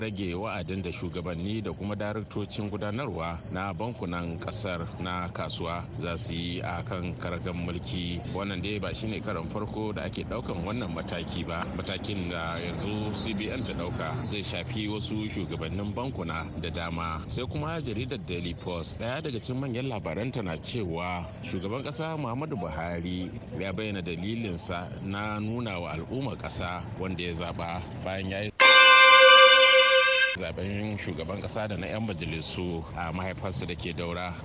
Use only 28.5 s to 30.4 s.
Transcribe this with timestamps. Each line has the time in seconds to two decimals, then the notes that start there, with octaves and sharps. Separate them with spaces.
28.61 C5 D6 F#6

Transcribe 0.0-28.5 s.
rage wa'adin da shugabanni da kuma daraktocin gudanarwa na bankunan ƙasar na kasuwa za su yi a kan karagan mulki. Wannan dai ba shine karan farko da ake ɗaukan wannan mataki ba. Matakin da yanzu cbn ta ɗauka zai shafi wasu shugabannin bankuna da dama. Sai kuma jaridar daily post ɗaya daga cikin manyan labaranta na cewa shugaban kasa muhammadu buhari ya bayyana dalilinsa na nuna wa al'ummar kasa wanda ya zaba bayan ya yi